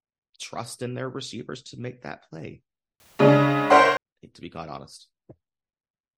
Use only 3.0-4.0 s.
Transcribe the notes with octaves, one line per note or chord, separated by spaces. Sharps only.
C#3 G#3 D4
A#4 C5 C#5 E5 F#5 C6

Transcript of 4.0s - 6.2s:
To be quite honest,